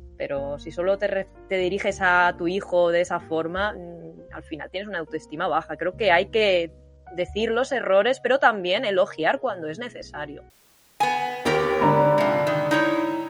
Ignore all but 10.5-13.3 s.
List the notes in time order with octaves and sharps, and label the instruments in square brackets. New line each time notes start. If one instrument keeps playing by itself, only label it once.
[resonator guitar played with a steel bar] B3 G#5
[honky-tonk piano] D#2 [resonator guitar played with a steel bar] B3 G4 A#4
[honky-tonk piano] G#2 D3 [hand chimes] D5 A#5 B5
[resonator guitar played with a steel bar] C3 F3
D#3
D#4 E4 C#5